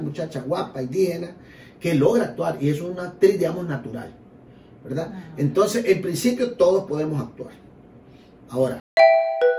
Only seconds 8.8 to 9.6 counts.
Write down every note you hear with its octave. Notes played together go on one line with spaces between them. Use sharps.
E5 G5
B4